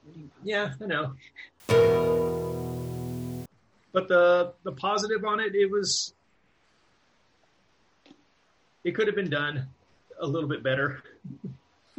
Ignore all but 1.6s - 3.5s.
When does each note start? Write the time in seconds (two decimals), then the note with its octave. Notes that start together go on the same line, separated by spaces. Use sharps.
1.69 E2 B2 A#4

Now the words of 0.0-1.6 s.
Positive. Yeah, I know.